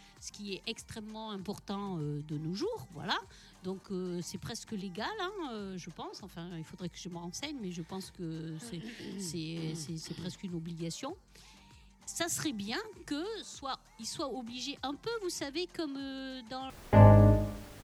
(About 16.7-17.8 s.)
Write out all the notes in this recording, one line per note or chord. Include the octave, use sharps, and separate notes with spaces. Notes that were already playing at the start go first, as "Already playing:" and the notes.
G#1 G#2 G#3 D4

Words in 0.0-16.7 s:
ce qui est extrêmement important de nos jours. Voilà. Donc euh, c'est presque légal, hein, euh, je pense. Enfin, il faudrait que je me renseigne, mais je pense que c'est- presque une obligation. Ça serait bien que soit ils soient obligés un peu, vous savez, comme euh, dans